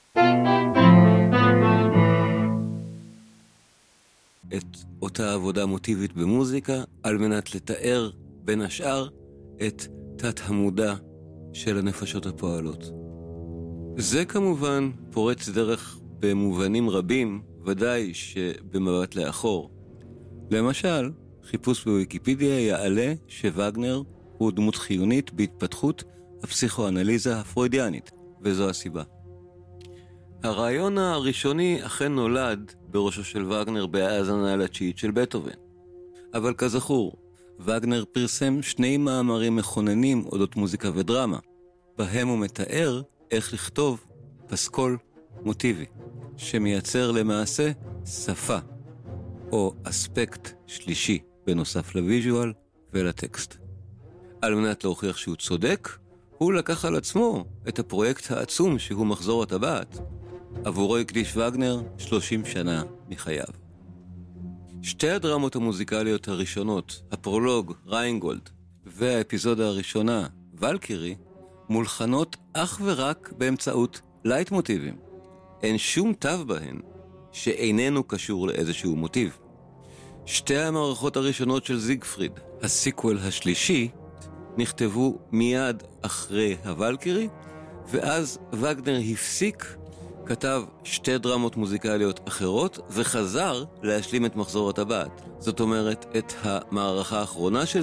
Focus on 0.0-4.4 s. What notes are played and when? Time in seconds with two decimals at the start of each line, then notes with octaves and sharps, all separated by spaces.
0.16 B2 F4 A4
0.45 E4 G4
0.74 A2 F3 C4 E4
1.04 A3
1.33 A2 F3 B3
1.62 A3
1.91 A2 E3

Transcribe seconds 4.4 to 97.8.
את אותה עבודה מוטיבית במוזיקה על מנת לתאר, בין השאר, את תת המודע של הנפשות הפועלות. זה כמובן פורץ דרך במובנים רבים, ודאי שבמבט לאחור. למשל, חיפוש בוויקיפדיה יעלה שווגנר הוא דמות חיונית בהתפתחות הפסיכואנליזה הפרוידיאנית, וזו הסיבה. הרעיון הראשוני אכן נולד בראשו של וגנר בהאזנה לתשיעית של בטהובן. אבל כזכור, וגנר פרסם שני מאמרים מכוננים אודות מוזיקה ודרמה, בהם הוא מתאר איך לכתוב פסקול מוטיבי, שמייצר למעשה שפה, או אספקט שלישי בנוסף ל visual ולטקסט. על מנת להוכיח שהוא צודק, הוא לקח על עצמו את הפרויקט העצום שהוא מחזור הטבעת. עבורו הקדיש וגנר 30 שנה מחייו. שתי הדרמות המוזיקליות הראשונות, הפרולוג, ריינגולד, והאפיזודה הראשונה, ולקירי, מולחנות אך ורק באמצעות לייט מוטיבים. אין שום תו בהן שאיננו קשור לאיזשהו מוטיב. שתי המערכות הראשונות של זיגפריד, ה sequel השלישי, נכתבו מיד אחרי הוולקירי, ואז וגנר הפסיק, כתב שתי דרמות מוזיקליות אחרות, וחזר להשלים את מחזור הטבעת. זאת אומרת, את המערכה האחרונה של